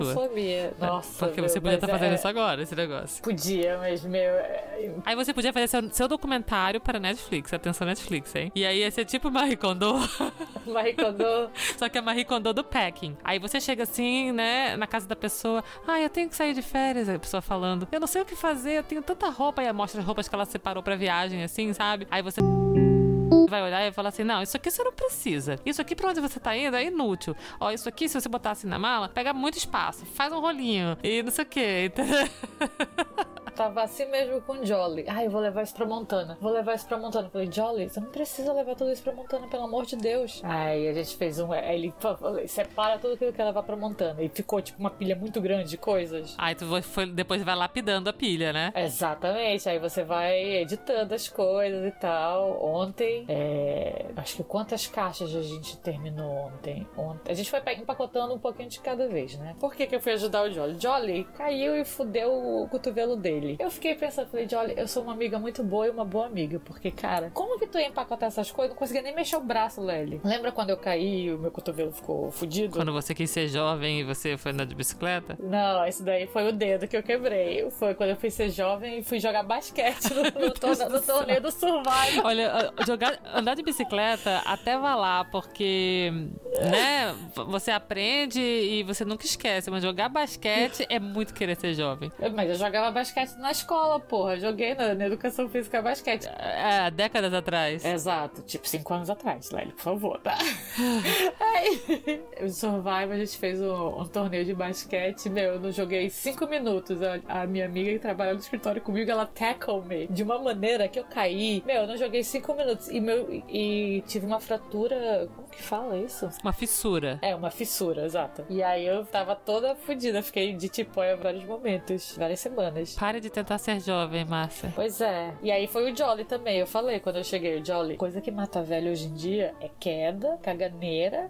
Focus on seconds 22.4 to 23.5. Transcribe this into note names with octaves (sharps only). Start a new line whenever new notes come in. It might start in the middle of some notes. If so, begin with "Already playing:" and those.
Already playing: C2 C3 F#3 G4
C2 C3 F#3
E4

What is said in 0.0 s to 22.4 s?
sua. só minha. Nossa. Porque meu, você podia estar fazendo é- isso agora, esse negócio. Podia, mas, meu. é- Aí você podia fazer seu, seu documentário para Netflix. Atenção, Netflix, hein? E aí ia ser tipo Marie Kondo. Marie Kondo. Só que é Marie Kondo do packing. Aí você chega assim, né, na casa da pessoa. Ah, eu tenho que sair de férias. Aí a pessoa falando, eu não sei o que fazer, eu tenho tanta roupa. E mostra as roupas que ela separou pra viagem, assim, sabe? Aí você